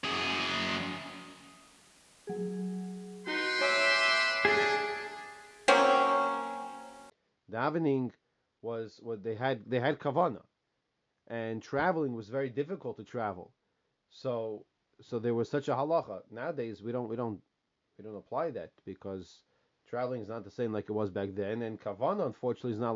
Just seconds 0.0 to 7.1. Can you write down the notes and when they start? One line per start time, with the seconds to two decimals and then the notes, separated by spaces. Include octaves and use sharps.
0.04 F#2 G#4
2.27 F#3 G#4
3.27 D#4 F#4 B4 G5 C6 G7
3.61 C#5 E5 G#5 D6
4.45 D4 G#4
5.68 F#3 A#3 C4 C#4